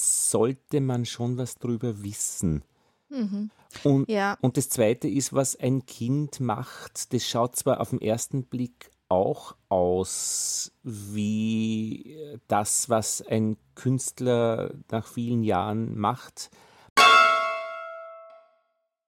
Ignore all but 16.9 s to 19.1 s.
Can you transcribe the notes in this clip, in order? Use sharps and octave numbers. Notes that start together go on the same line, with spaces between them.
E5 F5 C#6